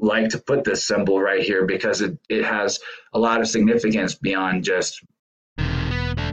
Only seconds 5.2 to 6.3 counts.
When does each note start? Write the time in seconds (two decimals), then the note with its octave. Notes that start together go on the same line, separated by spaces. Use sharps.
5.58 E1 C3 D#3
5.91 B3
6.18 A3 D4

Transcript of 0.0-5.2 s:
like to put this symbol right here because it, it has a lot of significance beyond just